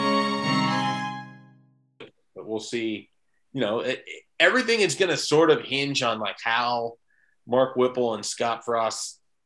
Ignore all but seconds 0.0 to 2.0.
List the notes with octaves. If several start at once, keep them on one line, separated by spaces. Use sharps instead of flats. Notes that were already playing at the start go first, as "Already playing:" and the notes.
Already playing: C#3 G#3 C#4 A#5 C#6
C3 D#3 G3 C4 A#5 C#6
G#5 C6